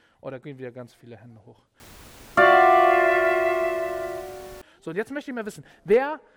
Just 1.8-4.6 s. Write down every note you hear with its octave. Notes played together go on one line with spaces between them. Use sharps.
F4 F#4 D5 E5 F5